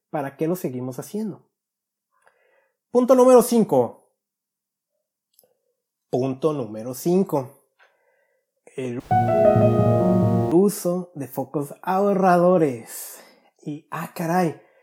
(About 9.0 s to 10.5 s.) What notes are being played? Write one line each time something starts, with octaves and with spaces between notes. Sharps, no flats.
A#2 F#5
G#3 E5
D#5
A#2
D#5
A#2
F#3
A#2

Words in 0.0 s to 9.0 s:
¿para qué lo seguimos haciendo? Punto número 5. Punto número 5. El